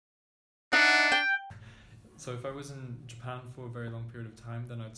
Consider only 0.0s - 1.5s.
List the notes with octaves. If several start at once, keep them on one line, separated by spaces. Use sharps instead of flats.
D4 D#4 E5 F#5
G5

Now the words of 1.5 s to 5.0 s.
so if I was in Japan for a very long period of time, then I'd